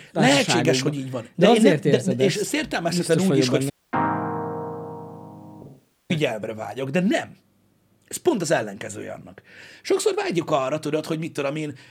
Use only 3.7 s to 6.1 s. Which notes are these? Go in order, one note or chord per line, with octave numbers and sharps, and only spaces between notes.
G#2 C3 D#3 E3 A#3 C4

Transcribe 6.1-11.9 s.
figyelemre vágyok, de nem. Ez pont az ellenkezője annak. Sokszor vágyjuk arra, tudod, hogy mit tudom én,